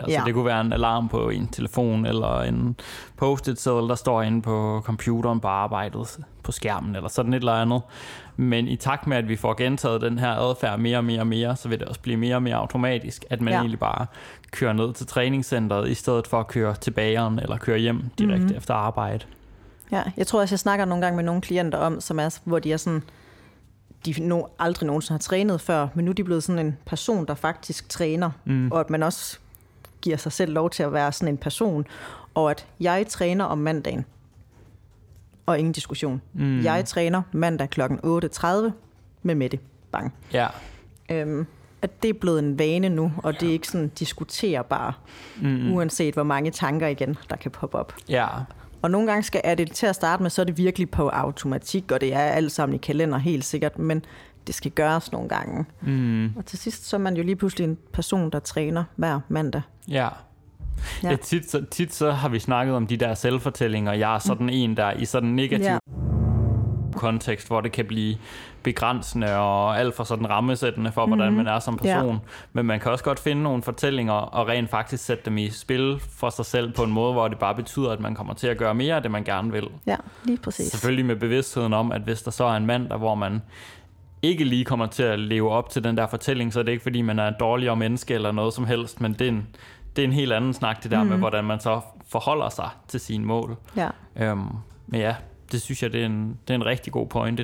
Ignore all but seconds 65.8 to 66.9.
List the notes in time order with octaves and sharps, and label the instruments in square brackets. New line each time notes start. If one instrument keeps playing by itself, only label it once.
[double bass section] D2 G#2 B2 D3 F3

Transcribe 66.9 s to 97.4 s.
kontekst, hvor det kan blive begrænsende og alt for sådan rammesættende for, hvordan man er som person. Ja. Men man kan også godt finde nogle fortællinger og rent faktisk sætte dem i spil for sig selv på en måde, hvor det bare betyder, at man kommer til at gøre mere af det, man gerne vil. Ja, lige præcis. Selvfølgelig med bevidstheden om, at hvis der så er en mand, der hvor man ikke lige kommer til at leve op til den der fortælling, så er det ikke fordi, man er en dårligere menneske eller noget som helst, men det er en, det er en helt anden snak, det der mm. med, hvordan man så forholder sig til sine mål. Ja, Øhm, men ja, det synes jeg, det er, en, det er en rigtig god pointe.